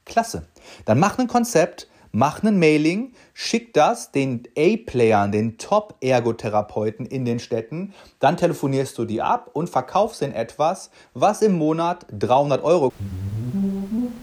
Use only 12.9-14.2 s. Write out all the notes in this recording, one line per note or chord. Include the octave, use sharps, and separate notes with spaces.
G2
F#2
G2
A2
B2
G3
A3
B3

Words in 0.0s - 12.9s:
Klasse. Dann mach ein Konzept, mach ein Mailing, schick das den A-Playern, den Top-Ergotherapeuten in den Städten, dann telefonierst du die ab und verkaufst ihnen etwas, was im Monat 300 Euro